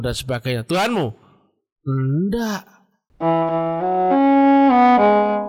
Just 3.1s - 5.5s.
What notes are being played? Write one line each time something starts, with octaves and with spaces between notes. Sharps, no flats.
E3
E3
F#3
C#4
B3
G#3